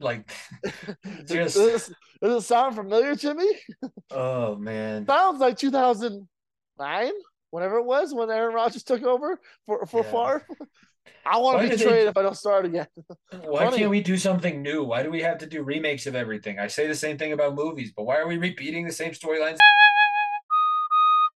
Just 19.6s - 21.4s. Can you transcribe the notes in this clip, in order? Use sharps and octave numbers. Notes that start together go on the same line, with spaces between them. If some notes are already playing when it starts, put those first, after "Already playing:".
Already playing: G#5
D#6
D#6